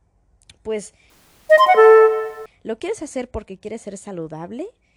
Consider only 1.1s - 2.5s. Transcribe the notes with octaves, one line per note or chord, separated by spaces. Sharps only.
D#5
C6
F#5
A4